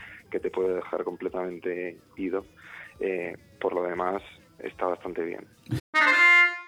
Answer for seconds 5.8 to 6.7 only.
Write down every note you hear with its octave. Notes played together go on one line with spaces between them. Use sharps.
D#4
D4
C5
F4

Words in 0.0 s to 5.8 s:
que te puede dejar completamente ido. Eh, por lo demás, está bastante bien.